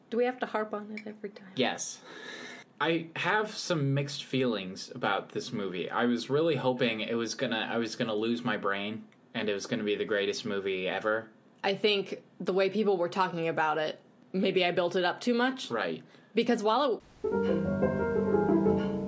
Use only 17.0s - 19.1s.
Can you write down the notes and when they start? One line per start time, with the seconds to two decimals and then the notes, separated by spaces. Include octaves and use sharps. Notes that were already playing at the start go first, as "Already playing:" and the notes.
17.24 A4
17.32 G2 A#4
17.48 E3 C5
17.64 G1 C#5
17.82 G1 C5
17.99 G1 A#4
18.15 G2 A4
18.27 A4
18.32 E3 G#4
18.48 G2 E4
18.65 F#1 A4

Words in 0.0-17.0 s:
Do we have to harp on it every time? Yes. I have some mixed feelings about this movie. I was really hoping it was gonna I was gonna lose my brain and it was gonna be the greatest movie ever. I think the way people were talking about it, maybe I built it up too much. Right. Because while